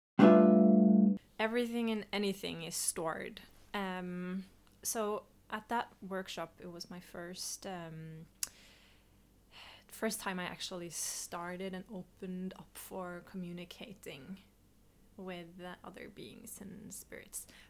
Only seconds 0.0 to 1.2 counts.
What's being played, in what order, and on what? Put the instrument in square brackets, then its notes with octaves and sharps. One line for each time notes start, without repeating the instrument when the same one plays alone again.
[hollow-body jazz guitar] G3 A3 D4 F4 B4 E5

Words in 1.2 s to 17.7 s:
everything and anything is stored. Um, so at that workshop, it was my first um, first time I actually started and opened up for communicating with uh, other beings and spirits.